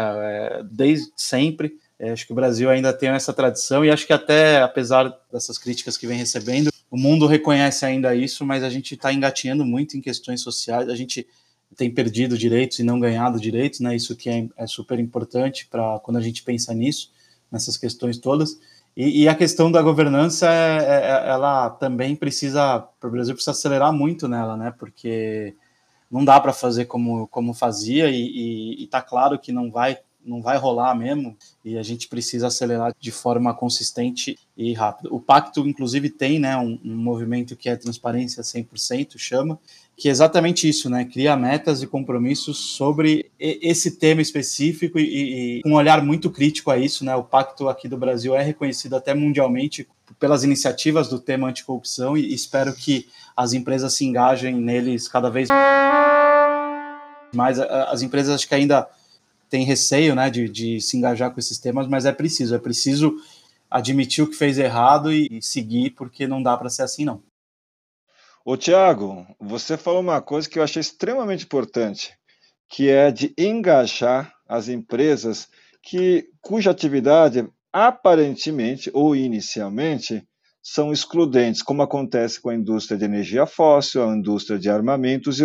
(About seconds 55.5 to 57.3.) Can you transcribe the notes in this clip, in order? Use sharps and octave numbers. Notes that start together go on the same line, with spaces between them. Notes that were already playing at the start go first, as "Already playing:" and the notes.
Already playing: C#4
D4